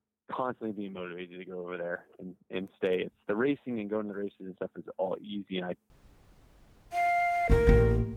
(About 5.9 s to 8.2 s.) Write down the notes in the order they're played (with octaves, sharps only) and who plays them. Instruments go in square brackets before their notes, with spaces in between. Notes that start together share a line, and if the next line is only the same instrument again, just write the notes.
[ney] F5
[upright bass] A3 D#4 [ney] A#4
[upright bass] A1 A#3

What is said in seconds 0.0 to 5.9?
constantly being motivated to go over there and, and stay. It's the racing and going to the races and stuff is all easy, and I